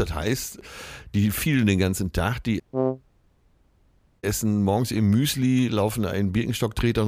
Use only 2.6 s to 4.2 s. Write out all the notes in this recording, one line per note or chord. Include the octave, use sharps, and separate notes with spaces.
C3